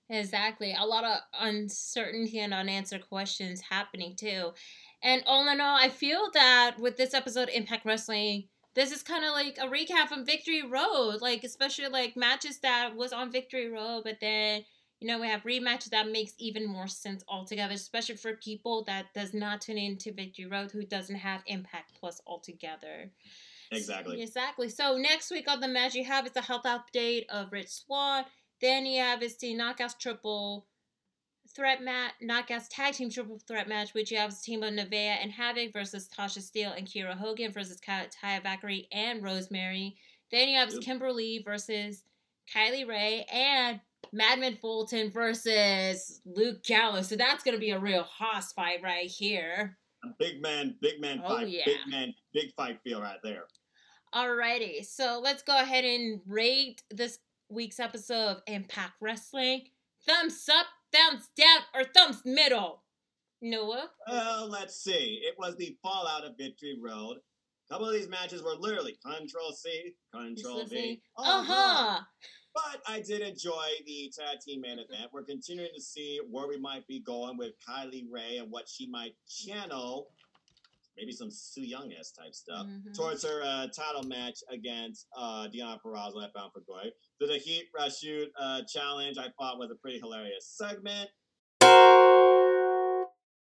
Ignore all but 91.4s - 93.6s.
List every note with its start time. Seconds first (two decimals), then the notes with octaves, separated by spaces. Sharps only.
91.61 F#4 A#4 C5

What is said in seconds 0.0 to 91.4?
Exactly. A lot of uncertainty and unanswered questions happening too. And all in all, I feel that with this episode of Impact Wrestling, this is kind of like a recap from Victory Road, like especially like matches that was on Victory Road, but then you know we have rematches that makes even more sense altogether, especially for people that does not tune into Victory Road who doesn't have Impact Plus altogether. Exactly. Exactly. So next week on the match you have is the health update of Rich Swann. Then you have is the Knockouts Triple Threat match, Knockouts Tag Team Triple Threat match, which you have Team of Nevaeh and Havok versus Tasha Steelz and Kiera Hogan versus Ka- Taya Valkyrie and Rosemary. Then you have Yep. Kimberly versus Kylie Rae and Madman Fulton versus Luke Gallows. So that's gonna be a real hoss fight right here. A big man, big man Oh, fight. yeah. Big man, big fight feel right there. Alrighty, so let's go ahead and rate this week's episode of Impact Wrestling. Thumbs up, thumbs down, or thumbs middle. Noah? Well, let's see. It was the fallout of Victory Road. A couple of these matches were literally Control C, Control V. Uh huh. But I did enjoy the tag team main event. We're continuing to see where we might be going with Kylie Rae and what she might channel, maybe some Su Yung-esque type stuff, Mhm. towards her uh, title match against uh, Deonna Purrazzo at Bound for Glory. So the Heat Shoot uh, challenge I thought was a pretty hilarious segment.